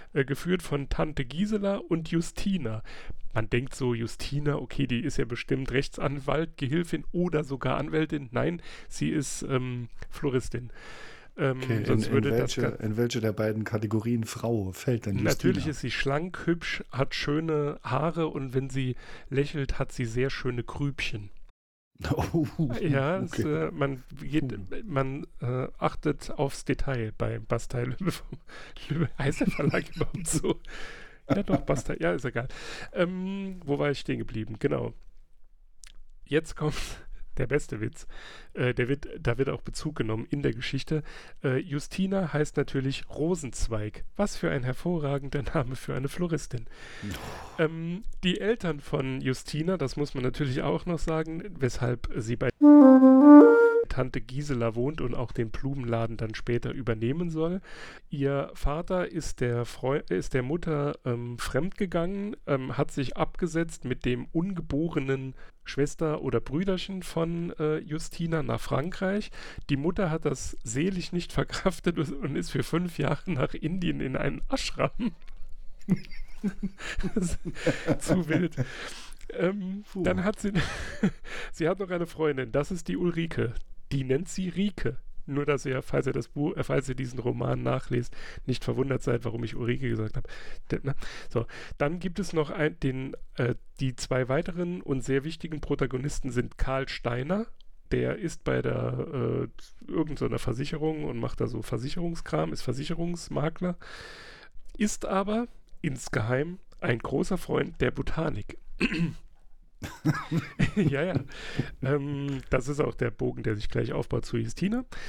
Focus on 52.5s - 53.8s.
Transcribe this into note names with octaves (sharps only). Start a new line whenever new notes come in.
D4
C4
C4
D4
A#4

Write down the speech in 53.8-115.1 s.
Tante Gisela wohnt und auch den Blumenladen dann später übernehmen soll. Ihr Vater ist der, Freu ist der Mutter ähm, fremdgegangen, ähm, hat sich abgesetzt mit dem ungeborenen Schwester oder Brüderchen von äh, Justina nach Frankreich. Die Mutter hat das selig nicht verkraftet und ist für fünf Jahre nach Indien in einen Ashram. zu wild. Ähm, dann hat sie, sie hat noch eine Freundin, das ist die Ulrike. Die nennt sie Rike. Nur, dass ihr, falls ihr das Buch, äh, falls ihr diesen Roman nachlest, nicht verwundert seid, warum ich Ulrike gesagt habe. Ne? So, dann gibt es noch ein, den, äh, die zwei weiteren und sehr wichtigen Protagonisten sind Karl Steiner. Der ist bei der äh, irgendeiner Versicherung und macht da so Versicherungskram, ist Versicherungsmakler, ist aber insgeheim ein großer Freund der Botanik. ja, ja. Ähm, das ist auch der Bogen, der sich gleich aufbaut zu Justina.